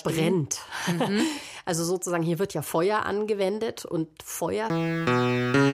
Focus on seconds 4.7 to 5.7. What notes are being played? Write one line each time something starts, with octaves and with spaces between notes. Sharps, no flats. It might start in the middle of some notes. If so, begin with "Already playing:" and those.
Already playing: E3
B2
C#3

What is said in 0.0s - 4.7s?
stehen? brennt. Mhm. Also sozusagen, hier wird ja Feuer angewendet und Feuer